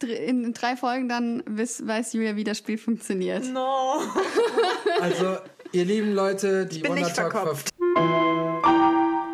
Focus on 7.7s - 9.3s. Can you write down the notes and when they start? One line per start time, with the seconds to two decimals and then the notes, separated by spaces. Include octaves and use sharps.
7.81 F4
7.96 E3 E4 C6
8.64 E4 G5 A#5 D6